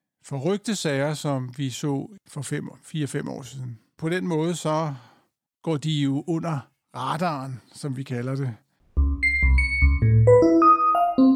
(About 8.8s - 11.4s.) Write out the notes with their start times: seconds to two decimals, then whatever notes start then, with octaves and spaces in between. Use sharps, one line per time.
8.97 C#2
9.23 C7
9.43 C2
9.58 C#7
9.82 C#2
10.02 A2
10.27 B4
10.42 E4
10.62 D#6
10.95 F5
11.18 C4